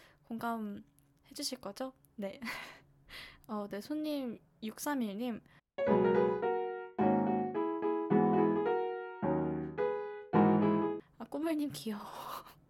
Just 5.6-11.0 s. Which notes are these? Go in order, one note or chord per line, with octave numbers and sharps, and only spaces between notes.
C#5
C#2 B2 F#3 G#4 B4
A#4
G#4 B4
F#4 A#4
G#2 D#3 A#3 C#4 F#4
F#4
E4 G#4
E4 G#4
G#2 E3 G#3 B3 F#4
F#4
E4 G#4
G#4
F#4 A#4
D#2 D#3 F#3 C#4
G#4 B4
G#1 G#2 E3 F#4 A#4
E4 G#4
G#4